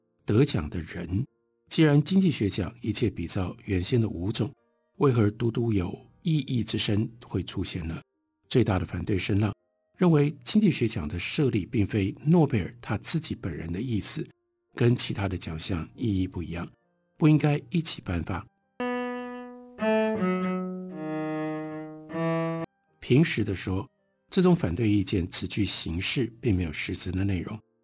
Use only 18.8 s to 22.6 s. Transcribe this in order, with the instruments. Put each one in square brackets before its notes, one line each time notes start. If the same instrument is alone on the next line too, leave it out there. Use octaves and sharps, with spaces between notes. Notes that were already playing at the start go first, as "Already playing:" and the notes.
Already playing: [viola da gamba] B3
A3
F#3
D#3
E3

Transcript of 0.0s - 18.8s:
得奖的人。既然经济学奖一切比照原先的五种，为何独独有异议之声会出现呢？最大的反对声浪认为，经济学奖的设立并非诺贝尔他自己本人的意思。跟其他的奖项意义不一样，不应该一起颁发。